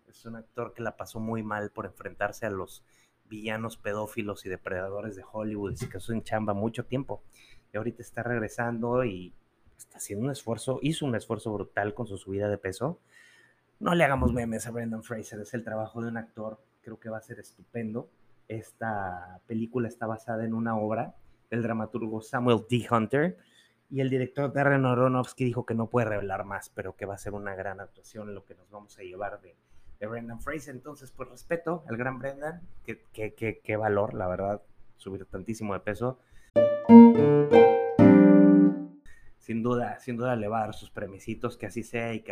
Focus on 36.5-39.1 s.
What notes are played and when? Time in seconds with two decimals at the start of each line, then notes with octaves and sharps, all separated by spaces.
36.56 D5
36.89 A#3
37.15 D3 A4
37.51 A#4 C5 G5
37.99 F3 G3 C4 D4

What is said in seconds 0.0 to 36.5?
Es un actor que la pasó muy mal por enfrentarse a los villanos pedófilos y depredadores de Hollywood. y que en chamba mucho tiempo. Y ahorita está regresando y está haciendo un esfuerzo, hizo un esfuerzo brutal con su subida de peso. No le hagamos memes a Brendan Fraser, es el trabajo de un actor, creo que va a ser estupendo Esta película está basada en una obra del dramaturgo Samuel D. Hunter y el director Darren Aronofsky dijo que no puede revelar más, pero que va a ser una gran actuación lo que nos vamos a llevar de, de Brendan Fraser. Entonces, pues respeto al gran Brendan, qué valor, la verdad, subir tantísimo de peso.